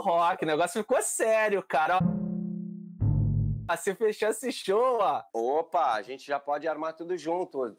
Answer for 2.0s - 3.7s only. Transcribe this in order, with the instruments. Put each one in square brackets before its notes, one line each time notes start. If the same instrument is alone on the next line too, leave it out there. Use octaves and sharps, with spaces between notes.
[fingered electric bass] F3 G#3
G#1 A2 D3